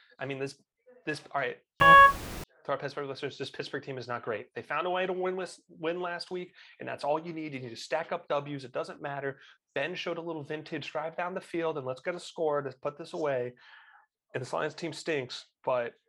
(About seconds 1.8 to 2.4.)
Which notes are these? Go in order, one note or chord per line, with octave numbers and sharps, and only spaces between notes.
E3 C#5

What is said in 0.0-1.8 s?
I mean, this this all right.